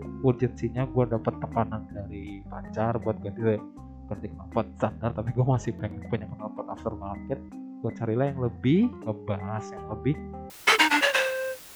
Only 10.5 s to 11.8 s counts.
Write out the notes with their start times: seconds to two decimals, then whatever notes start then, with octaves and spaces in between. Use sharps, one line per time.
10.67 A4
10.79 D#4
10.90 D4
11.02 C#5
11.13 C5